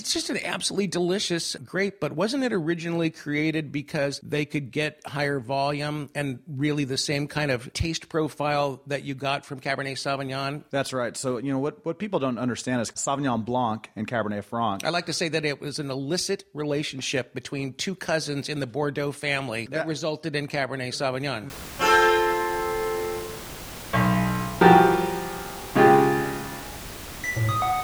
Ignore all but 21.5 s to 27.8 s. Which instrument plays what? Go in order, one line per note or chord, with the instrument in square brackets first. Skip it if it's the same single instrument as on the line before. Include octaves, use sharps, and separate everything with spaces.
[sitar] C4 F4 A4
[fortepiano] B1
E3 F3 G3 F#4 G4 A#4
C#3 G#3 F4 G4
[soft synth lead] B6
A2
D#6
F#5